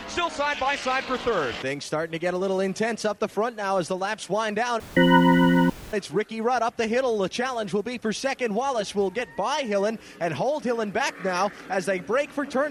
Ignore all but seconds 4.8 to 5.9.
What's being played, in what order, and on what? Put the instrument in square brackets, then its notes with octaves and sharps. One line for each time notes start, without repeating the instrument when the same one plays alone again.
[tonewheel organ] F3 C4 A#5 B5 F#6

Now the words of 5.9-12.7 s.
It's Ricky Rudd up the hill. The challenge will be for second. Wallace will get by Hillin and hold Hillin back now as they break for turn